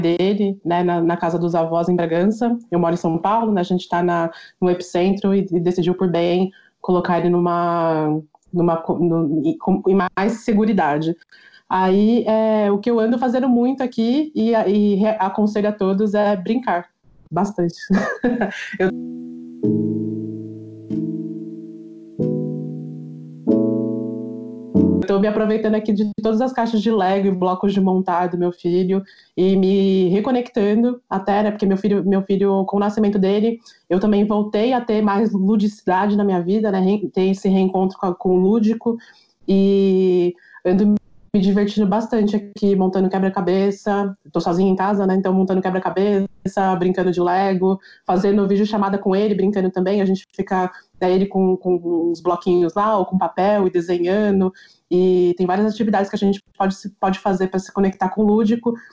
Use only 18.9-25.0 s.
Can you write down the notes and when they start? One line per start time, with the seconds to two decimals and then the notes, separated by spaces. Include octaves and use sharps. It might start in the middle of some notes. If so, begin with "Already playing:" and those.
Already playing: E3 B3
19.63 A2 E3 A3 D#4 G#4
20.90 E3 A3 D#4
22.18 D#3 G#3 B3 F#4 B4
23.47 B2 A3 E4 G#4 C#5
24.74 F#2 E3 A3 D#4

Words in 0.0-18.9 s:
dele, né, na, na, casa dos avós em Bragança. Eu moro em São Paulo, né, a gente tá na, no epicentro e, e decidiu por bem colocar ele numa, numa no, em mais seguridade. Aí, é, o que eu ando fazendo muito aqui e, e aconselho a todos é brincar bastante. eu